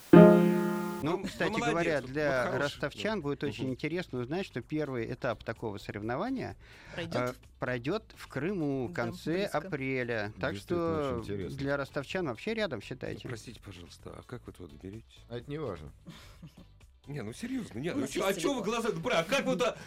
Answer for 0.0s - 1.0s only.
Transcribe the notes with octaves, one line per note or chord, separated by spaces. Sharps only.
F3 G#3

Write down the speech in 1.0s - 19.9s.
Ну, кстати говоря, для ростовчан будет очень интересно узнать, что первый этап такого соревнования Пройдет. пройдет в Крыму в конце апреля. Так что для ростовчан вообще рядом, считайте. Простите, пожалуйста, а как вы туда доберетесь? А это не важно. Не, ну серьезно, нет, ну есть а что вы глаза, бра, а как вот, а,